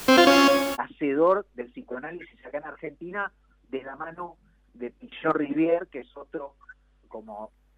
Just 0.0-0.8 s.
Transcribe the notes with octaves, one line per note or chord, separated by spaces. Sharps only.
C4
F4
C#4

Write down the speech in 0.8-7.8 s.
hacedor del psicoanálisis acá en Argentina, de la mano de Pichot Rivière, que es otro como